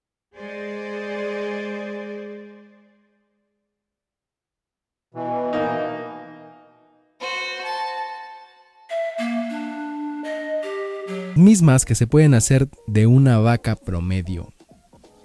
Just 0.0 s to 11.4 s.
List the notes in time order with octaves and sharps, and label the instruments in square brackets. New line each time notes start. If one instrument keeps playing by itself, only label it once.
[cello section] G#3 G#4 C5 D5
[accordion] B2 E3
[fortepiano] A#3 D#4
[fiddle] F#4 C5
A5
[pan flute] E5
A#3
D4
D#5
G4
F#3